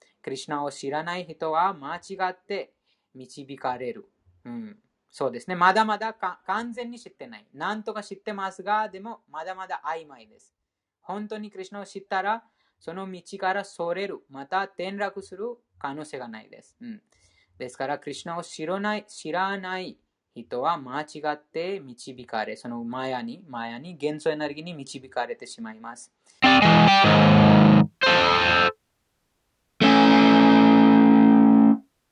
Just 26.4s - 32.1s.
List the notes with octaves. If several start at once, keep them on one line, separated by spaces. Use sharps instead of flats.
C4 D5
E3 G#3
D5 G5
D#2 G#2
A4 C5
A3 C#4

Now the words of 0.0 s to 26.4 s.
クリシュナを知らない人は間違って導かれる。うん、そうですね。まだまだ完全に知ってない。なんとか知ってますが、でもまだまだ曖昧です。本当にクリシュナを知ったら、その道からそれる、また転落する可能性がないです。うん、ですから、クリシュナを知らない知らない人は間違って導かれ、そのマヤに、マヤに、元素エネルギーに導かれてしまいます。